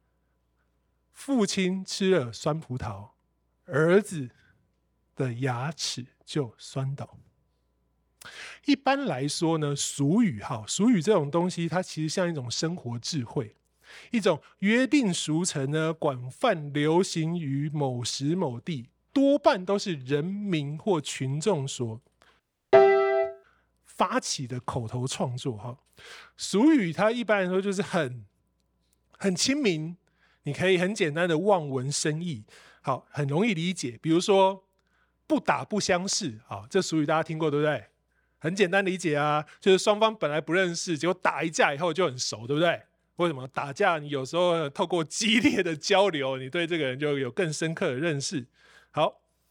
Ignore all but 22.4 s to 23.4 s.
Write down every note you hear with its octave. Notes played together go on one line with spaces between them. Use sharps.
G4 E5